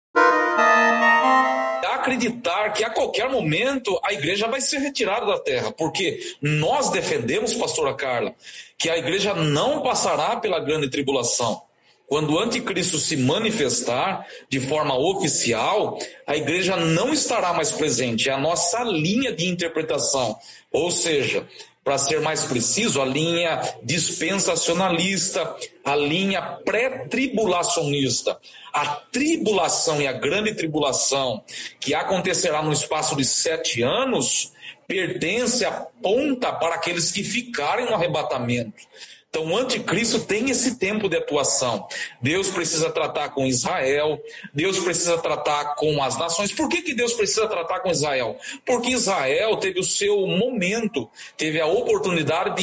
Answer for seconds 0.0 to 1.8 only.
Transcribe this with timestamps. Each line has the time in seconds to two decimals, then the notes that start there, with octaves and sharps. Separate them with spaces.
0.16 D#4 F4 A#4 B4
0.32 D#5
0.58 A#3 D#5 E5 A5 D#6
1.01 D#5 A#5 C#6
1.23 C4 C6
1.44 E5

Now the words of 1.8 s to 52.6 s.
acreditar que a qualquer momento a igreja vai ser retirada da terra, porque nós defendemos, pastora Carla, que a igreja não passará pela grande tribulação. Quando o anticristo se manifestar de forma oficial, a igreja não estará mais presente. É a nossa linha de interpretação. Ou seja, para ser mais preciso, a linha dispensacionalista, a linha pré-tribulacionista. A tribulação e a grande tribulação, que acontecerá no espaço de sete anos, pertence, aponta para aqueles que ficarem no arrebatamento. Então, o anticristo tem esse tempo de atuação. Deus precisa tratar com Israel, Deus precisa tratar com as nações. Por que, que Deus precisa tratar com Israel? Porque Israel teve o seu momento, teve a oportunidade